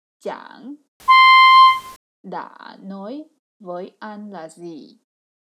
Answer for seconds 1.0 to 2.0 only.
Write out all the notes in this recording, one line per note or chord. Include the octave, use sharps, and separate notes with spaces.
C6